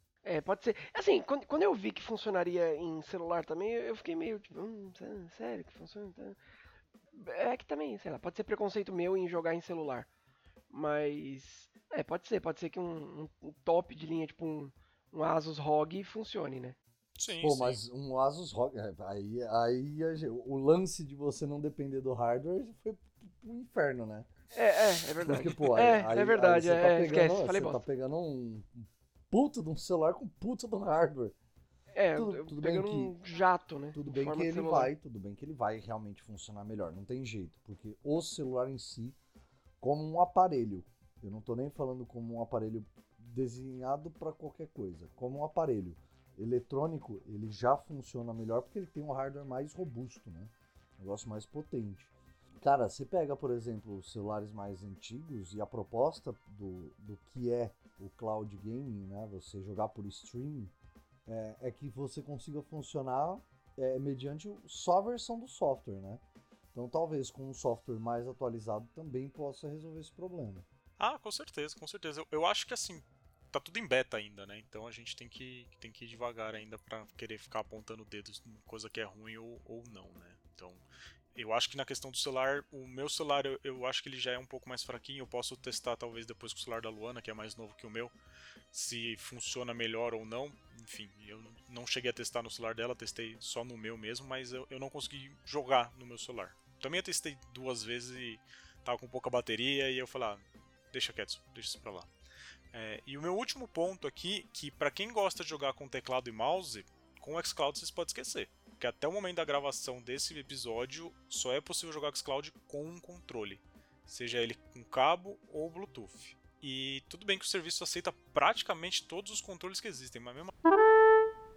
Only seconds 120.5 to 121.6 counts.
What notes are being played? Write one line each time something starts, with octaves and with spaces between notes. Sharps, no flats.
E4
G4
A4